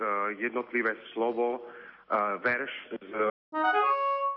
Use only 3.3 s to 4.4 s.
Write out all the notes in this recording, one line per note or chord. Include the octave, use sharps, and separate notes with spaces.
D#4
F#5
G#4
C#5